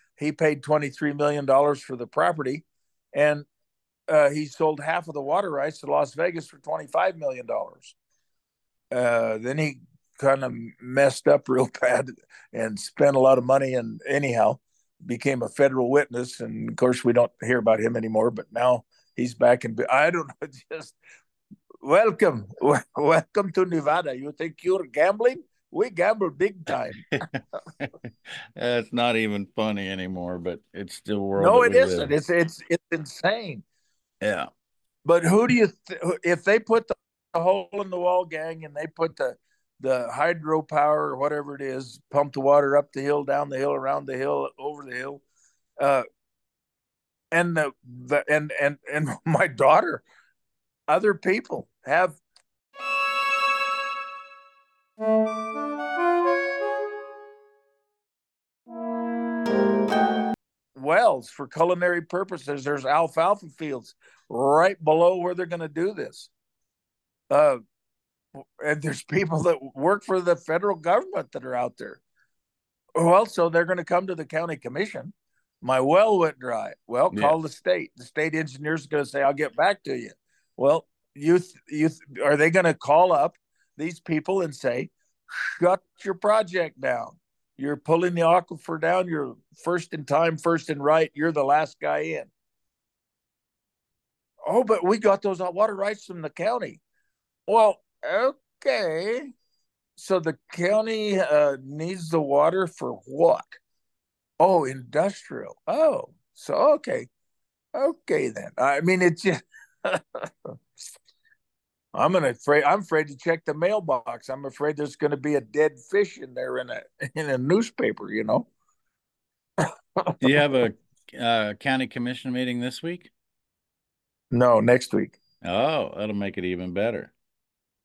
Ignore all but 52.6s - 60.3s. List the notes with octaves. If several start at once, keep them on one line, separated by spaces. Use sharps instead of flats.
C#5 E6
A3
D6
D4
F#5
F4
C#5
G#4
A#3 E4
G#3 G4 A#4 C5
G#3 A3 F#4 F#5 G5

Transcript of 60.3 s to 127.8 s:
wells for culinary purposes. There's alfalfa fields right below where they're going to do this. Uh, and there's people that work for the federal government that are out there. Well, so they're going to come to the county commission my well went dry. Well, call yeah. the state. The state engineer's are going to say, "I'll get back to you." Well, you you are they going to call up these people and say, "Shut your project down. You're pulling the aquifer down. You're first in time, first in right. You're the last guy in." Oh, but we got those water rights from the county. Well, okay. So the county uh, needs the water for what? Oh, industrial. Oh, so okay. Okay then. I mean it's just I'm gonna afraid I'm afraid to check the mailbox. I'm afraid there's gonna be a dead fish in there in a in a newspaper, you know. Do you have a uh, county commission meeting this week? No, next week. Oh, that'll make it even better.